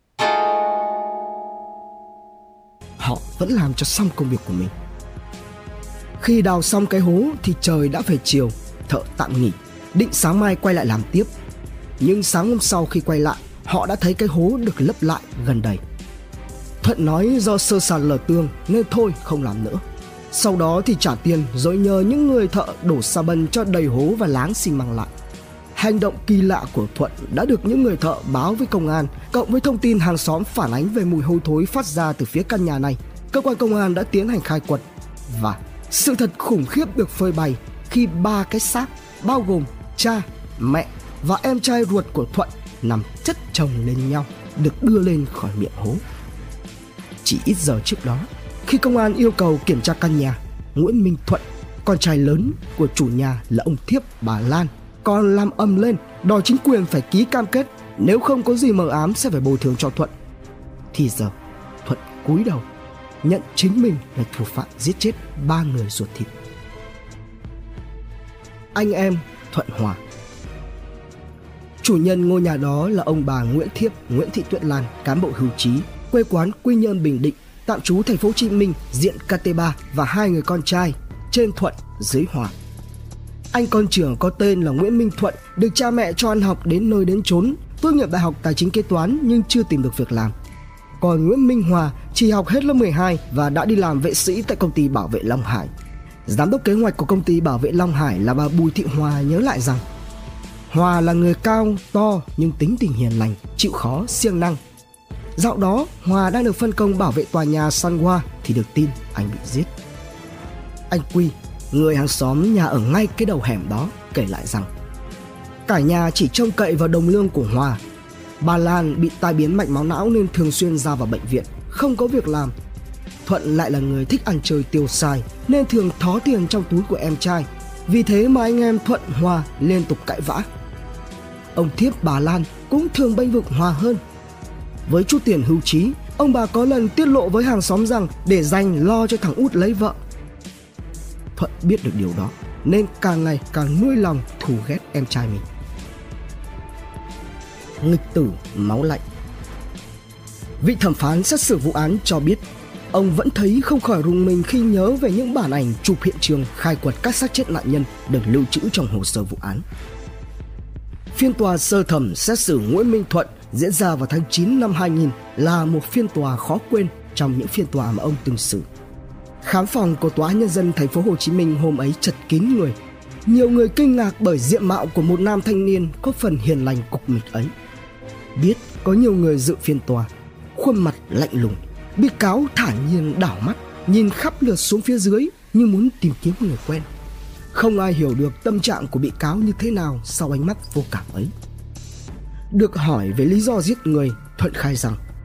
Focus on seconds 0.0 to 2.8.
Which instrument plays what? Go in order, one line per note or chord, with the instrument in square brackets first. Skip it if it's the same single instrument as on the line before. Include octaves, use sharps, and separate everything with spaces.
[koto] G#3 A3 D#4 F4 F#4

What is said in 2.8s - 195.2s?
họ vẫn làm cho xong công việc của mình. Khi đào xong cái hố thì trời đã về chiều, thợ tạm nghỉ, định sáng mai quay lại làm tiếp. Nhưng sáng hôm sau khi quay lại, họ đã thấy cái hố được lấp lại gần đầy. Thuận nói do sơ sạt lở tường nên thôi không làm nữa. Sau đó thì trả tiền rồi nhờ những người thợ đổ xà bân cho đầy hố và láng xi măng lại. Hành động kỳ lạ của Thuận đã được những người thợ báo với công an, cộng với thông tin hàng xóm phản ánh về mùi hôi thối phát ra từ phía căn nhà này. Cơ quan công an đã tiến hành khai quật và sự thật khủng khiếp được phơi bày khi ba cái xác bao gồm cha, mẹ và em trai ruột của Thuận nằm chất chồng lên nhau được đưa lên khỏi miệng hố. Chỉ ít giờ trước đó, khi công an yêu cầu kiểm tra căn nhà, Nguyễn Minh Thuận, con trai lớn của chủ nhà là ông Thiếp bà Lan, còn làm âm lên đòi chính quyền phải ký cam kết nếu không có gì mờ ám sẽ phải bồi thường cho Thuận. Thì giờ Thuận cúi đầu nhận chính mình là thủ phạm giết chết ba người ruột thịt. Anh em Thuận Hòa Chủ nhân ngôi nhà đó là ông bà Nguyễn Thiếp, Nguyễn Thị Tuyết Lan, cán bộ hưu trí, quê quán Quy Nhơn Bình Định, tạm trú thành phố Hồ Chí Minh, diện KT3 và hai người con trai, trên Thuận, dưới Hòa. Anh con trưởng có tên là Nguyễn Minh Thuận, được cha mẹ cho ăn học đến nơi đến chốn, tốt nghiệp đại học tài chính kế toán nhưng chưa tìm được việc làm. Còn Nguyễn Minh Hòa chỉ học hết lớp 12 và đã đi làm vệ sĩ tại công ty bảo vệ Long Hải. Giám đốc kế hoạch của công ty bảo vệ Long Hải là bà Bùi Thị Hòa nhớ lại rằng Hòa là người cao, to nhưng tính tình hiền lành, chịu khó, siêng năng, Dạo đó, Hòa đang được phân công bảo vệ tòa nhà Sun Hoa thì được tin anh bị giết. Anh Quy, người hàng xóm nhà ở ngay cái đầu hẻm đó, kể lại rằng cả nhà chỉ trông cậy vào đồng lương của Hòa. Bà Lan bị tai biến mạch máu não nên thường xuyên ra vào bệnh viện, không có việc làm. Thuận lại là người thích ăn chơi tiêu xài nên thường thó tiền trong túi của em trai. Vì thế mà anh em Thuận Hòa liên tục cãi vã. Ông thiếp bà Lan cũng thường bênh vực Hòa hơn với chút tiền hưu trí, ông bà có lần tiết lộ với hàng xóm rằng để dành lo cho thằng út lấy vợ. Thuận biết được điều đó nên càng ngày càng nuôi lòng thù ghét em trai mình. Nghịch tử máu lạnh Vị thẩm phán xét xử vụ án cho biết, Ông vẫn thấy không khỏi rùng mình khi nhớ về những bản ảnh chụp hiện trường khai quật các xác chết nạn nhân được lưu trữ trong hồ sơ vụ án. Phiên tòa sơ thẩm xét xử Nguyễn Minh Thuận diễn ra vào tháng 9 năm 2000 là một phiên tòa khó quên trong những phiên tòa mà ông từng xử. Khám phòng của Tòa Nhân dân thành phố Hồ Chí Minh hôm ấy chật kín người. Nhiều người kinh ngạc bởi diện mạo của một nam thanh niên có phần hiền lành cục mịch ấy. Biết có nhiều người dự phiên tòa, khuôn mặt lạnh lùng, bị cáo thản nhiên đảo mắt, nhìn khắp lượt xuống phía dưới như muốn tìm kiếm người quen. Không ai hiểu được tâm trạng của bị cáo như thế nào sau ánh mắt vô cảm ấy. Được hỏi về lý do giết người, Thuận khai rằng